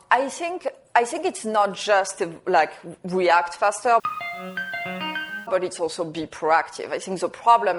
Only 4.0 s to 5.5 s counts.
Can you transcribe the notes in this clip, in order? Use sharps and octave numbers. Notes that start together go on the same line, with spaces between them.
D#6
F5
F#3
G6
F5
F#3
D#4
G6
G#3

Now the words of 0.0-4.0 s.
I think I think it's not just like react faster,